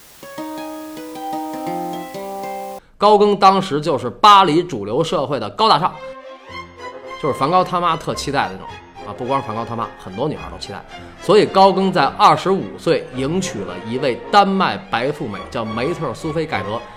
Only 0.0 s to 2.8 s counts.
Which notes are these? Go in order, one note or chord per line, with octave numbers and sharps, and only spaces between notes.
C#5
D#4
G#5
B4
G5
D#4
C4
F3
E5
G3
C5